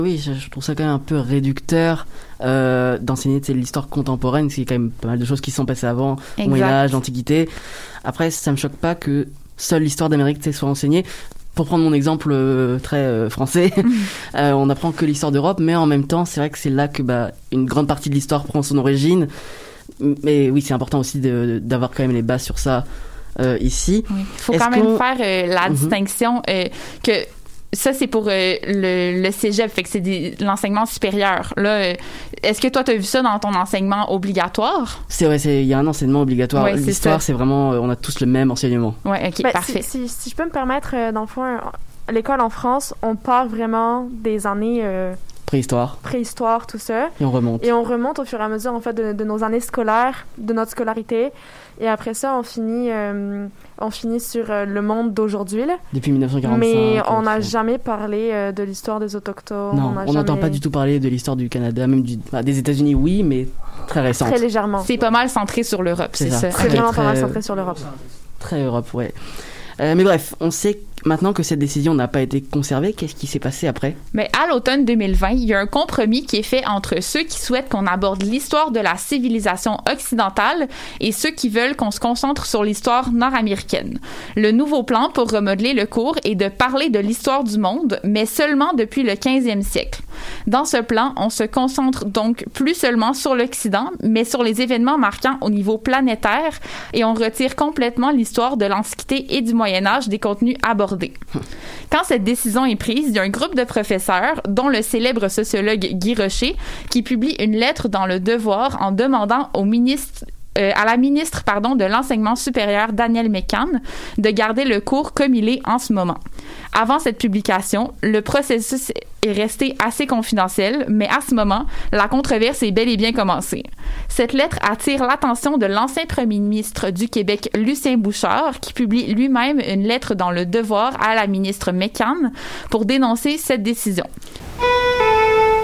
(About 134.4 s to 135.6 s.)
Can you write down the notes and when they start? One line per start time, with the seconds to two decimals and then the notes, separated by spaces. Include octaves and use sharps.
134.60 B4
135.00 A4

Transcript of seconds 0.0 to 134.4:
oui, je, je trouve ça quand même un peu réducteur euh, d'enseigner l'histoire contemporaine, c'est quand même pas mal de choses qui sont passées avant, au Exact. Moyen Âge, l'Antiquité. Après, ça me choque pas que seule l'histoire d'Amérique soit enseignée. Pour prendre mon exemple euh, très euh, français, euh, on apprend que l'histoire d'Europe, mais en même temps, c'est vrai que c'est là que bah, une grande partie de l'histoire prend son origine. Mais oui, c'est important aussi d'avoir quand même les bases sur ça euh, ici. Il faut quand même faire euh, la Mhm. distinction euh, que ça, c'est pour euh, le, le cégep, fait que c'est l'enseignement supérieur. Là, euh, est-ce que toi, tu as vu ça dans ton enseignement obligatoire? C'est vrai, c'est- il y a un enseignement obligatoire. Ouais, L'histoire, c'est vraiment, euh, on a tous le même enseignement. Ouais, ok, Ben, parfait. Si, si- si je peux me permettre, euh, dans le fond, l'école en France, on part vraiment des années euh, Préhistoire. préhistoire, tout ça. Et on remonte. Et on remonte au fur et à mesure, en fait, de, de nos années scolaires, de notre scolarité. Et après ça, on finit, euh, on finit sur euh, le monde d'aujourd'hui, là. Depuis 1945. Mais on n'a jamais parlé euh, de l'histoire des Autochtones. Non, on n'entend jamais- pas du tout parler de l'histoire du Canada, même du, bah, des États-Unis, oui, mais très récente. Très légèrement. C'est pas mal centré sur l'Europe, C'est ça. ça. C'est vraiment pas mal très- centré sur l'Europe. Très Europe, ouais. Euh, mais bref, on sait maintenant que cette décision n'a pas été conservée. Qu'est-ce qui s'est passé après? Mais à l'automne 2020, il y a un compromis qui est fait entre ceux qui souhaitent qu'on aborde l'histoire de la civilisation occidentale et ceux qui veulent qu'on se concentre sur l'histoire nord-américaine. Le nouveau plan pour remodeler le cours est de parler de l'histoire du monde, mais seulement depuis le 15e siècle. Dans ce plan, on se concentre donc plus seulement sur l'Occident, mais sur les événements marquants au niveau planétaire et on retire complètement l'histoire de l'Antiquité et du Moyen Âge des contenus abordés. Quand cette décision est prise, il y a un groupe de professeurs, dont le célèbre sociologue Guy Rocher, qui publie une lettre dans Le Devoir en demandant au ministre euh, à la ministre pardon, de l'enseignement supérieur Daniel Mécan de garder le cours comme il est en ce moment. Avant cette publication, le processus est resté assez confidentiel, mais à ce moment, la controverse est bel et bien commencée. Cette lettre attire l'attention de l'ancien premier ministre du Québec, Lucien Bouchard, qui publie lui-même une lettre dans Le Devoir à la ministre Mécan pour dénoncer cette décision.